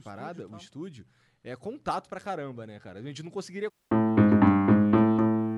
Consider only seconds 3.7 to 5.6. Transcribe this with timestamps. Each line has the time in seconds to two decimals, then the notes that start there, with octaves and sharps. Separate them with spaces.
3.91 A2
4.17 G#2
4.32 G#2
4.42 G2
4.68 G#2
4.93 A2
5.18 A2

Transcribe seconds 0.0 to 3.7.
paradas, o estúdio, é contato pra caramba, né, cara? A gente não conseguiria